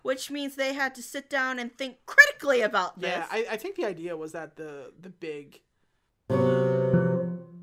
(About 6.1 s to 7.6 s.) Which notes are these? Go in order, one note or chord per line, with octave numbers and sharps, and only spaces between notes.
C3 F#3 B3
F3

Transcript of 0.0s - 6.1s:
Which means they had to sit down and think critically about this. yeah, I, I think the idea was that the the big,